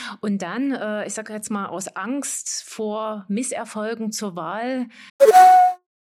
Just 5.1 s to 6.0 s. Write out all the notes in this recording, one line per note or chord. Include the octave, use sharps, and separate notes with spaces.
C#5
A4
F#5